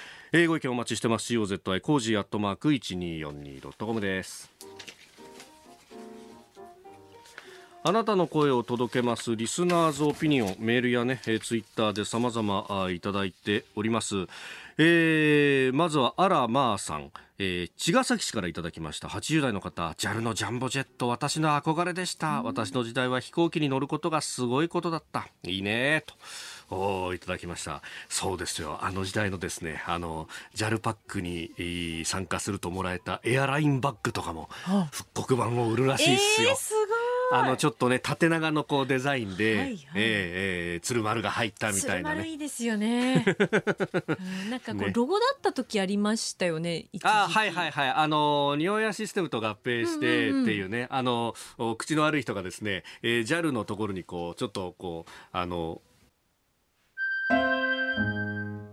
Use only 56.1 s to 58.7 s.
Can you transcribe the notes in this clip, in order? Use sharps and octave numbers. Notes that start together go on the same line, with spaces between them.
G6
C4 E5 F5
G#2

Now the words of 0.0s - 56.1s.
えー、ご意見お待ちしてます。COZY コージーアットマーク 1242.com です。あなたの声を届けますリスナーズオピニオンメールやね、えー、ツイッターで様々いただいております。えー、まずはアラマーさん、えー、茅ヶ崎市からいただきました80代の方 JAL のジャンボジェット私の憧れでした、私の時代は飛行機に乗ることがすごいことだったいいねと おいただきました。そうですよ。あの時代のですね、あの、JAL パックに参加するともらえたエアラインバッグとかも、復刻版を売るらしいっすよ。えー、すごい。あの、ちょっとね、縦長のこうデザインで、はいはい、えー、えー、鶴丸が入ったみたいな、ね。いいですよね。うん、なんかこう、ロゴだった時ありましたよね、あはいはいはい。あの、日本屋システムと合併してっていうね、うんうんうん、あの、口の悪い人がですね、えー、JAL のところにこう、ちょっとこう、あの、